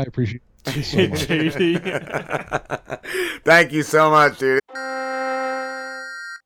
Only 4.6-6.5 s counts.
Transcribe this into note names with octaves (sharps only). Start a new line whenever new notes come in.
C4 F6 G6 A#6